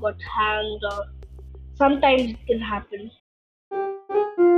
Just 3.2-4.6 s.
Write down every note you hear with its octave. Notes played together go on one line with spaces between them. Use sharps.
G4
G4
G#4
F4